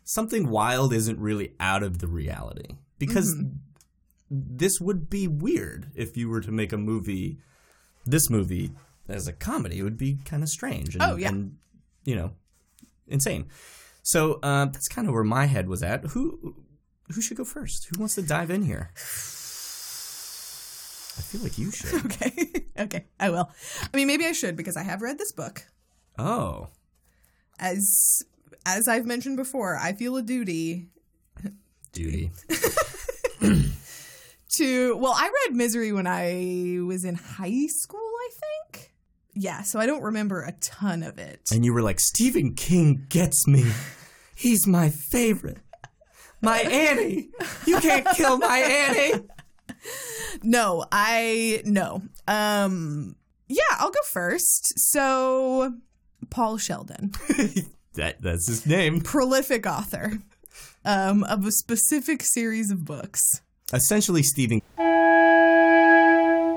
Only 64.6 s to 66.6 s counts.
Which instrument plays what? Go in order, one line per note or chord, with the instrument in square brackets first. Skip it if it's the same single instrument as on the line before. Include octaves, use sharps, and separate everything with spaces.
[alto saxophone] E4 [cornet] G#5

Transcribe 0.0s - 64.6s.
something wild isn't really out of the reality because mm-hmm. this would be weird if you were to make a movie this movie as a comedy it would be kind of strange and, Oh, yeah. and you know insane so uh, that's kind of where my head was at who who should go first who wants to dive in here i feel like you should Okay. okay. I will. I mean, maybe I should because I have read this book. oh As as I've mentioned before, I feel a duty duty to well i read misery when i was in high school i think yeah so i don't remember a ton of it. And you were like stephen king gets me. He's my favorite. My annie. You can't kill my annie. No i no. Um yeah i'll go first. So paul sheldon. That that's his name. Prolific author um of a specific series of books. Essentially Stephen